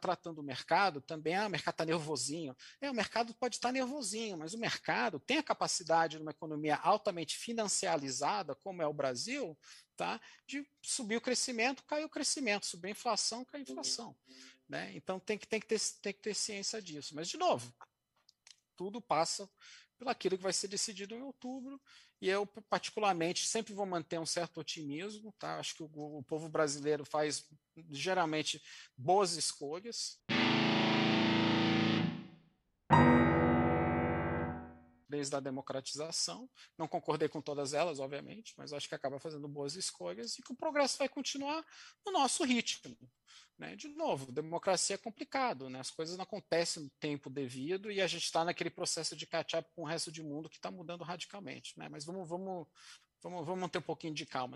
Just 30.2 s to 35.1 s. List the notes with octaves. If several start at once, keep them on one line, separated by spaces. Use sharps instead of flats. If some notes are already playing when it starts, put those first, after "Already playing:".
E2 A2
G1 E2 A#5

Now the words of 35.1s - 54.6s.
desde a democratização. Não concordei com todas elas, obviamente, mas acho que acaba fazendo boas escolhas e que o progresso vai continuar no nosso ritmo. Né? De novo, democracia é complicado, né? as coisas não acontecem no tempo devido e a gente está naquele processo de catch-up com o resto do mundo que está mudando radicalmente. Né? Mas vamos, vamos, vamos, vamos ter um pouquinho de calma